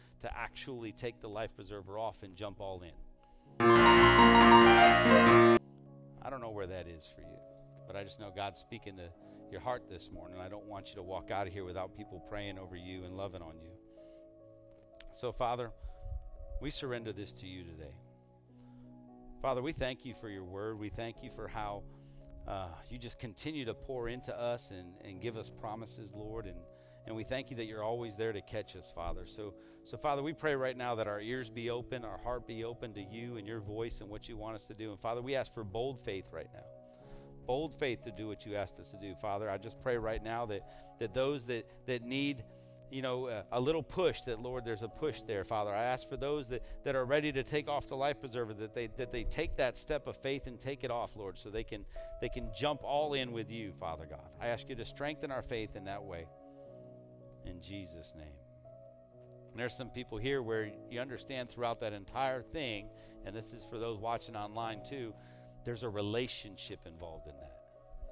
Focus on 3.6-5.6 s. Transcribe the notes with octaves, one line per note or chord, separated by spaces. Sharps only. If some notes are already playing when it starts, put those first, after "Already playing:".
Already playing: A#2
C6
A#1
A#5
A#1
C6
A#3 A#5
A#5
A#2 C6
A#5
A#1
G5
F5
A#1 D#5
A#3
C5
D#5
A#2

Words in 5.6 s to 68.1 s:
I don't know where that is for you, but I just know God's speaking to your heart this morning. I don't want you to walk out of here without people praying over you and loving on you. So, Father, we surrender this to you today. Father, we thank you for your word. We thank you for how uh, you just continue to pour into us and, and give us promises, Lord. And, and we thank you that you're always there to catch us, Father. So, so, Father, we pray right now that our ears be open, our heart be open to you and your voice and what you want us to do. And, Father, we ask for bold faith right now. Bold faith to do what you asked us to do, Father. I just pray right now that, that those that, that need you know, uh, a little push that, Lord, there's a push there, Father. I ask for those that, that are ready to take off the life preserver that they, that they take that step of faith and take it off, Lord, so they can, they can jump all in with you, Father God. I ask you to strengthen our faith in that way. In Jesus' name. And there's some people here where you understand throughout that entire thing, and this is for those watching online too, there's a relationship involved in that.